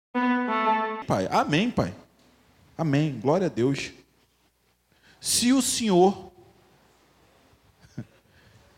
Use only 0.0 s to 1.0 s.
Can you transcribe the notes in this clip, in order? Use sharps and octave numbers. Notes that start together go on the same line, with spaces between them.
B3
A3